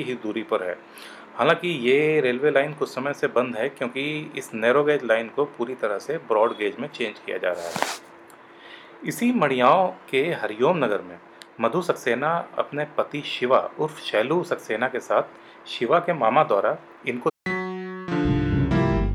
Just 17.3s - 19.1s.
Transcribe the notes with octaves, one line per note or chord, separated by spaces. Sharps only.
F#3 B6
D3 F3
C2 G#2
C2 F#2 C#3
C2 G#2 F3 G3 A#3 E4
G1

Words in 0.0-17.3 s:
ही दूरी पर है। हालाँकि ये रेलवे लाइन कुछ समय से बंद है क्योंकि इस नैरो गेज लाइन को पूरी तरह से ब्रॉड गेज में चेंज किया जा रहा है। इसी मड़ियाओं के हरिओम नगर में मधु सक्सेना अपने पति शिवा उर्फ़ शैलू सक्सेना के साथ शिवा के मामा द्वारा इनको